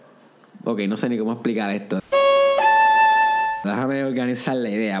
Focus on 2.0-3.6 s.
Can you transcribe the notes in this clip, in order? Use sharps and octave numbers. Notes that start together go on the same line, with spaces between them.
C#5
A5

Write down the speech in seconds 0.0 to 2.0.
Ok, no sé ni cómo explicar esto.